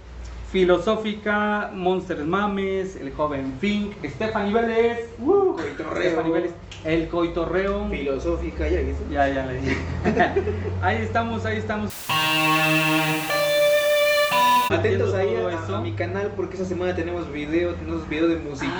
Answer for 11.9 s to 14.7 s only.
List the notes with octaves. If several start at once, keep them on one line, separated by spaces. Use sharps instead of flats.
D#3
D5
B3